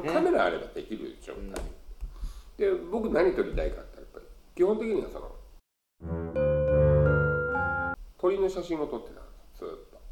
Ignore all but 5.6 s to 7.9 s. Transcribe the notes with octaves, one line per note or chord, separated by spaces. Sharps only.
E2
D2 C5
D2 G2 D3 C5
B4 F6
F2 C4 G#5 F6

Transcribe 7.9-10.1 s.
鳥の写真を撮ってたんですずっと。